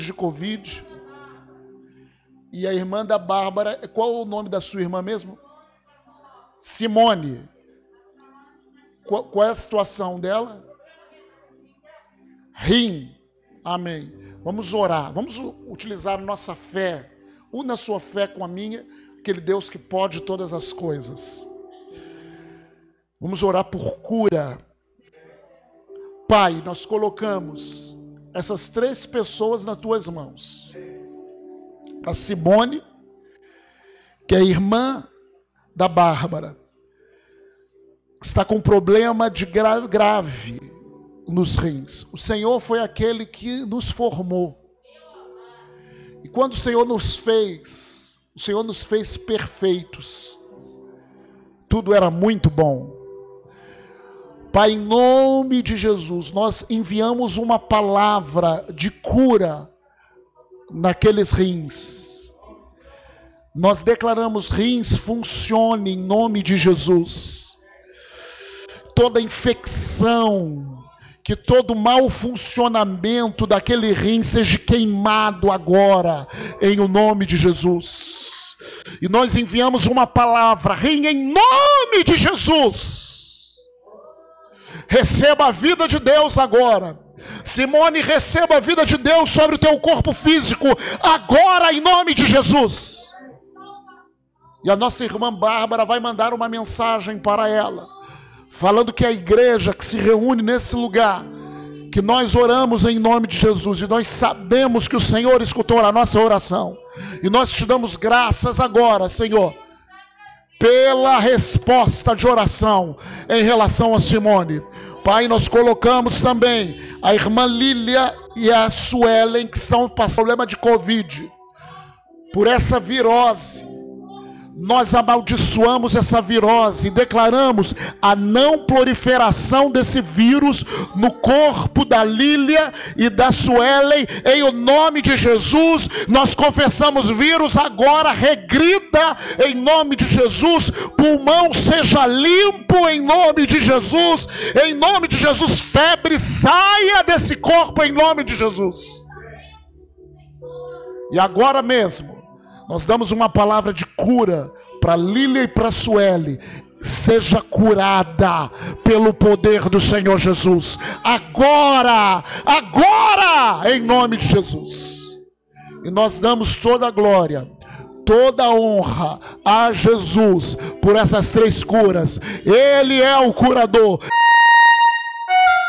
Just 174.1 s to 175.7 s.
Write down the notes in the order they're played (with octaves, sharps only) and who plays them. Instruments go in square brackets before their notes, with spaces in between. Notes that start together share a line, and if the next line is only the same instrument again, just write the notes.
[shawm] A#5
F#5
F5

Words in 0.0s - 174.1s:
de Covid. E a irmã da Bárbara, qual o nome da sua irmã mesmo? Simone. Qual, qual é a situação dela? Rim. Amém. Vamos orar. Vamos utilizar nossa fé. Una sua fé com a minha, aquele Deus que pode todas as coisas. Vamos orar por cura. Pai, nós colocamos essas três pessoas nas tuas mãos. A Simone, que é irmã da Bárbara, está com problema de gra grave nos rins. O Senhor foi aquele que nos formou. E quando o Senhor nos fez, o Senhor nos fez perfeitos. Tudo era muito bom. Pai, em nome de Jesus, nós enviamos uma palavra de cura naqueles rins. Nós declaramos rins funcione em nome de Jesus. Toda infecção, que todo mau funcionamento daquele rim seja queimado agora, em o nome de Jesus. E nós enviamos uma palavra, rim em nome de Jesus Receba a vida de Deus agora. Simone, receba a vida de Deus sobre o teu corpo físico, agora em nome de Jesus. E a nossa irmã Bárbara vai mandar uma mensagem para ela, falando que a igreja que se reúne nesse lugar, que nós oramos em nome de Jesus e nós sabemos que o Senhor escutou a nossa oração. E nós te damos graças agora, Senhor, pela resposta de oração em relação a Simone. Pai, nós colocamos também a irmã Lília e a Suelen, que estão passando problema de Covid, por essa virose nós amaldiçoamos essa virose e declaramos a não proliferação desse vírus no corpo da Lília e da Suelen, em o nome de Jesus. Nós confessamos vírus agora, regrida em nome de Jesus, pulmão seja limpo em nome de Jesus, em nome de Jesus, febre saia desse corpo em nome de Jesus. E agora mesmo, nós damos uma palavra de cura para Lília e para Sueli. Seja curada pelo poder do Senhor Jesus. Agora, agora, em nome de Jesus. E nós damos toda a glória, toda a honra a Jesus por essas três curas. Ele é o curador,